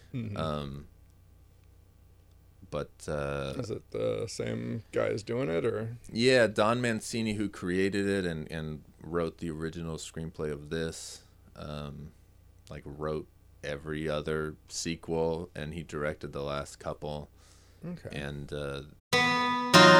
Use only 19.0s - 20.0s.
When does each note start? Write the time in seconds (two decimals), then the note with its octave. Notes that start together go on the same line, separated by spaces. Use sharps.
19.13 B3
19.74 F#3 D#4 F4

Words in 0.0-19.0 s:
um but uh Is it the same guys doing it or? yeah don mancini who created it and and wrote the original screenplay of this um like wrote every other sequel and he directed the last couple Okay. and uh,